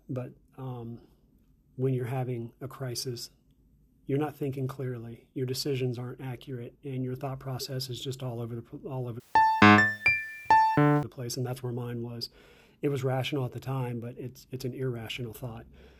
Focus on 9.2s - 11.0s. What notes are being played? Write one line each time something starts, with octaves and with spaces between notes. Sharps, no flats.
A5
G#2
A6
D7
A5
D3